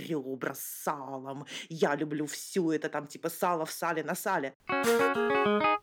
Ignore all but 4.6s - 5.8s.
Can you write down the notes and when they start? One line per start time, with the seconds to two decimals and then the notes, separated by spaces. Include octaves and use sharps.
4.69 C#4 F#4
4.84 A#3 A#4
4.99 C#4 F#4
5.15 A#3 G#4
5.30 C#4 F#4
5.46 G#3
5.60 D#4 G#4